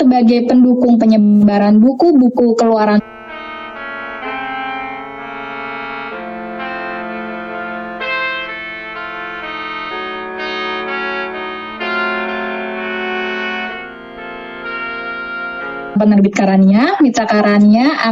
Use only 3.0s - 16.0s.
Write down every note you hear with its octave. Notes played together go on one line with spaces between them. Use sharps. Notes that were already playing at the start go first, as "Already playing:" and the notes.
Already playing: A#2 A3
D#4
C#4
C#3 A3 C4
A#3
A2 F3 A3
C4
F4
A2 F3 A3 C5
A4
F4
D#4
A2 F#3 A3
D#4
C#4
D#4
C3 F#3 A3 F4
F4
F#4
C3 F3 A#3
A4
A#4
C#3 F3 A#3